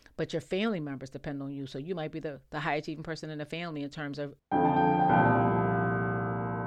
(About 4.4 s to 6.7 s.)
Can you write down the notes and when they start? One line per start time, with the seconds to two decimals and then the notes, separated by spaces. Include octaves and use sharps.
4.51 F2 D3 F3 G5
4.65 A5
4.76 G5
4.99 G5
5.09 C2 A#2 F3 A5